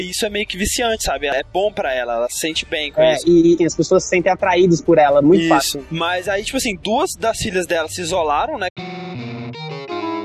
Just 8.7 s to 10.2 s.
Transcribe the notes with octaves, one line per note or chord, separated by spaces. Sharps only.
F3 F#4
B2 A#3
D#3 A#4
G#4 C#5
D#4 F4 G#4
E4